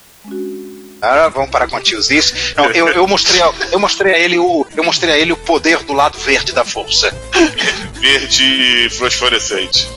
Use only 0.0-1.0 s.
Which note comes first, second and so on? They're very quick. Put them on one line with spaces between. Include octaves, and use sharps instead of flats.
G#3 C#4 F#4 D4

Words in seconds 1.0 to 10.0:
parar com a tiosice. Não, eu, eu, mostrei, a- eu, mostrei a ele o, eu mostrei a ele o poder do lado verde da força. Verde fosforescente.